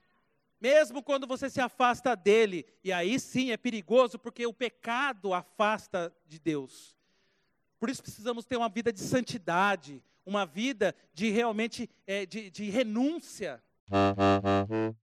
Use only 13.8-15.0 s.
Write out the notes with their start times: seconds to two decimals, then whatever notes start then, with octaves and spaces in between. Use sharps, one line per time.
13.90 G2
14.16 G2
14.42 G2
14.68 A2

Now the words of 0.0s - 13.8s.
Mesmo quando você se afasta dele, e aí sim é perigoso, porque o pecado afasta de Deus. Por isso precisamos ter uma vida de santidade, uma vida de realmente é, de, de renúncia